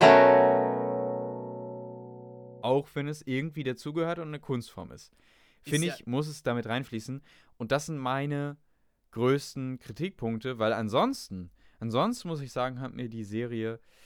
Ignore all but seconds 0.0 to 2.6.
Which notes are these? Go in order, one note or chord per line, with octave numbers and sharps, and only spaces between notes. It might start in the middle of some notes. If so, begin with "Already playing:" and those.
B2 F#3 A3 B3 C#4 A#4